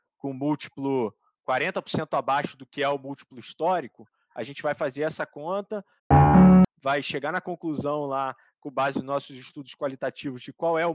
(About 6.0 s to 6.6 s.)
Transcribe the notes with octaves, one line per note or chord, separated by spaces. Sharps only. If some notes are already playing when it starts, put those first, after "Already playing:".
D2
F#3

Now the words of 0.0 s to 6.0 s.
com múltiplo 40% abaixo do que é o múltiplo histórico, a gente vai fazer essa conta,